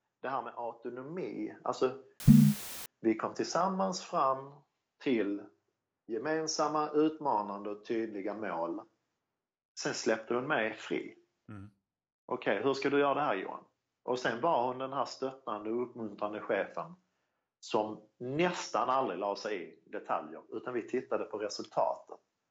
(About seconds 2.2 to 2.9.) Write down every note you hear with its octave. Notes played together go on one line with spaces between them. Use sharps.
D3 G#3 A#3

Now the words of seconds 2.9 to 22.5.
vi kom tillsammans fram till gemensamma, utmanande och tydliga mål. Sen släppte hon mig fri. Mm. Okej, okay, hur ska du göra det här Johan? Och sen var hon den här stöttande och uppmuntrande chefen som nästan aldrig la sig i detaljer utan vi tittade på resultatet.